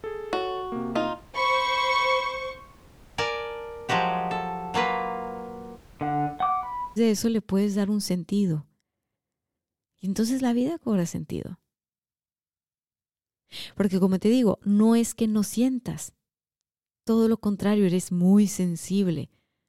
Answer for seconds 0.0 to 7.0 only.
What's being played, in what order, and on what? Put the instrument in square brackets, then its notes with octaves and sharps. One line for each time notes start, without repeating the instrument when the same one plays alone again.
[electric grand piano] G#4 A4
[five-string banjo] F#4 [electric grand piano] A4 C#5
[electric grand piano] C3 A#3
[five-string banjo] D#4 F4
[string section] C5 C#6 [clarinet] B5
[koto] A#4 D5 G#5 A5
F3 F#3 G#3 F#4 G4
A4
F#3 A#3 F4 B4
[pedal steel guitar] D3 F#5
F#5 D6
B5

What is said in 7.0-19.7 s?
de eso le puedes dar un sentido. Y entonces la vida cobra sentido. Porque como te digo, no es que no sientas. Todo lo contrario, eres muy sensible,